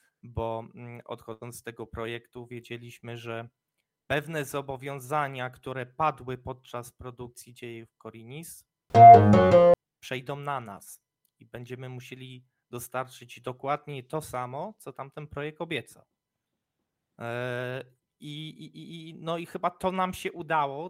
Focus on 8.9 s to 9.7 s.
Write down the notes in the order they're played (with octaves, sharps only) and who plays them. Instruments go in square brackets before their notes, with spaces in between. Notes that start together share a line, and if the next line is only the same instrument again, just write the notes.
[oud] A#2 A#3
G#2 G#3
F#2 F#3
F3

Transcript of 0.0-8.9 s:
bo mm, odchodząc z tego projektu wiedzieliśmy, że pewne zobowiązania, które padły podczas produkcji dziejów Korinis,